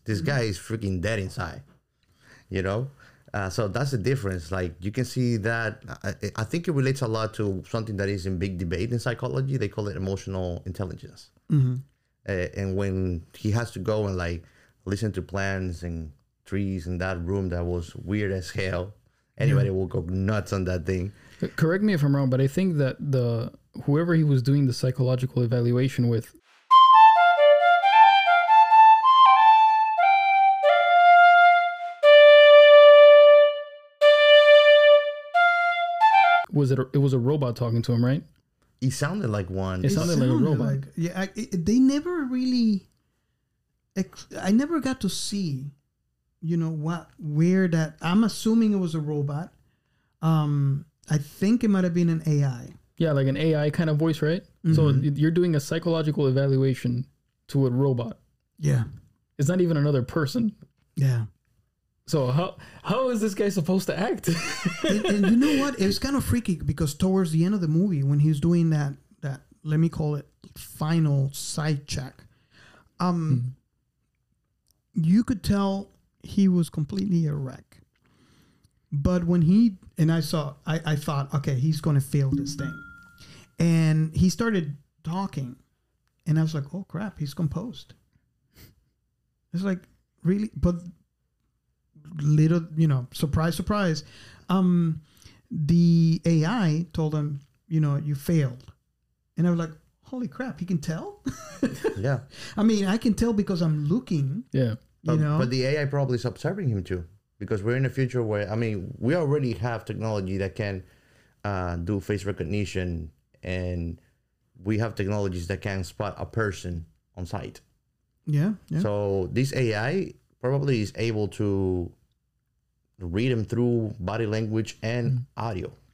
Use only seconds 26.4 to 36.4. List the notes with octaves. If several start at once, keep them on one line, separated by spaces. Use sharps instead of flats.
C6
A5
F5
D5
F5
G5
A5
G5
F5
A5
A5
C6
G5
A5
F5
G5
D5
F5
D5
D5
F5
A5
G5
F5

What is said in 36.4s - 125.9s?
was it. A, it was a robot talking to him, right? He sounded like one. It sounded like a robot. like- yeah, I, it, they never really. ex- I never got to see, you know what, where that. I'm assuming it was a robot. Um, I think it might have been an AI. Yeah, like an AI kind of voice, right? So you're doing a psychological evaluation to a robot. Yeah, It's not even another person. yeah. So how how is this guy supposed to act? and, and you know what? It was kind of freaky because towards the end of the movie, when he's doing that that let me call it final side check, um, you could tell he was completely a wreck. But when he and I saw, I, I thought, okay, he's going to fail this thing, and he started talking, and I was like, oh crap, he's composed. It's like really, but little, you know, surprise, surprise. Um, the AI told him, you know, you failed, and I was like, holy crap, he can tell. Yeah. I mean, I can tell because I'm looking. Yeah. You But, know, but the AI probably is observing him too, because we're in a future where I mean, we already have technology that can uh, do face recognition, and we have technologies that can spot a person on site. yeah, yeah. So this AI probably is able to read them through body language and audio